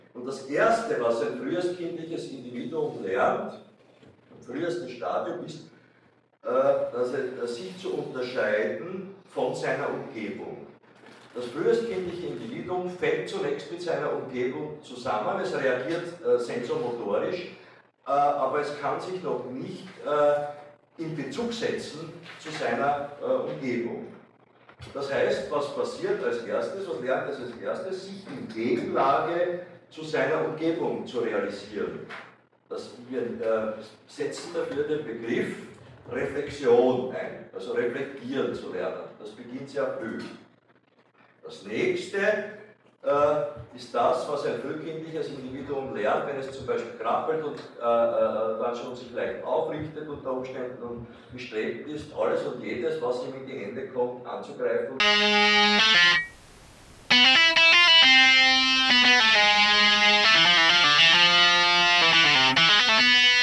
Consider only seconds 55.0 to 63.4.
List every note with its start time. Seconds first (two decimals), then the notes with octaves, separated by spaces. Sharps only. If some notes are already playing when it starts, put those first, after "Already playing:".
Already playing: G#3
55.79 A3
55.94 F3
57.12 B3
57.24 C4
57.35 E4
57.57 E4
57.72 F4
57.87 E4
58.02 C4
58.91 B3
59.05 B3
59.20 A3
59.36 G#3
60.24 A3
60.35 E3
60.46 F3
60.57 E3
60.69 F3
60.84 D3
60.98 E3
61.14 F3
62.02 E3
62.13 E3
62.24 D3
62.35 C3
62.58 E3
62.69 G#3
62.80 B3
62.89 A3
62.98 B3